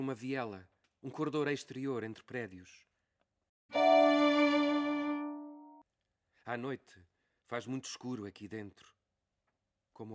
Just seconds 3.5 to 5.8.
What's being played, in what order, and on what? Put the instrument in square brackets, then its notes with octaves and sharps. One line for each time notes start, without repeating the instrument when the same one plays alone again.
[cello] D4 [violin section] D5 [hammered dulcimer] E5 F#5 A#5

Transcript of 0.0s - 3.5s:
uma viela, um corredor exterior entre prédios.